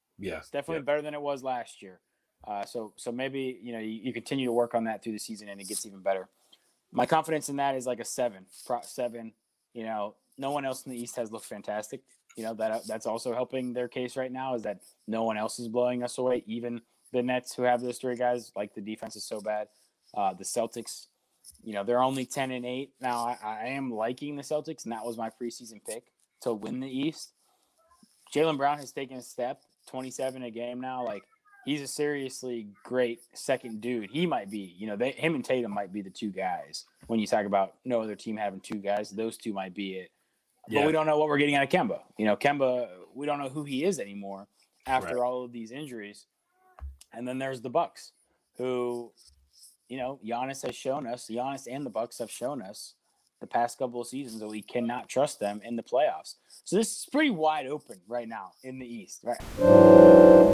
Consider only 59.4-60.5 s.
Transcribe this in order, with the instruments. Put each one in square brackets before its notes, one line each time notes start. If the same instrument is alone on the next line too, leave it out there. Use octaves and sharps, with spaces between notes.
[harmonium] G#2 E3 F#3 D4 C5